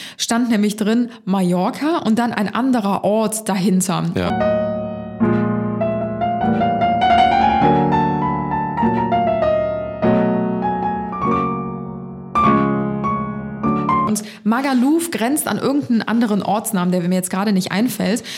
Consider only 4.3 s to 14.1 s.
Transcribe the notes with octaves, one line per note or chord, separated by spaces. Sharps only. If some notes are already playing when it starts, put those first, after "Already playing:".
Already playing: A2 F#3 A#3 F#5
D#5
A#2 F3 G#3
E5
E5
F5
A2 E3 G3 A#3 F#5
F5
F5
F#5
F5
F#5
G5
G#5
G5
D3 F#3 A#3 G#5
A5
B5
A5
A#5
A#2 F#3 A#3 A5
A#5
F5
E5
D#5
B2 F#3 A3 D#5
G#5
G#5
D6
C#3 F#3 A#3 C#6
D6
D6
C#3 F3 G#3 C#6
C#6
D3 F#3 A3 D6
C6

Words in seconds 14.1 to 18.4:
Und Magaluf grenzt an irgendeinen anderen Ortsnamen, der mir jetzt gerade nicht einfällt.